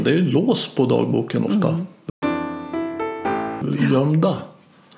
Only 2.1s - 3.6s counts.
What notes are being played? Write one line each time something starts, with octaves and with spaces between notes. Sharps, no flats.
F2 E3 D4
E4
A4
A1 A2 E3 G4